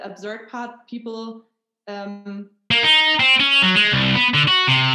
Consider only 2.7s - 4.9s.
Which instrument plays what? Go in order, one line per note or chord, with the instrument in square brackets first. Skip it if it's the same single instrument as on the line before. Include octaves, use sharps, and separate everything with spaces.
[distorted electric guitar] A#3
D#4
C4
C#4
F#3
G#3
C2
B3
D3
F#4
C3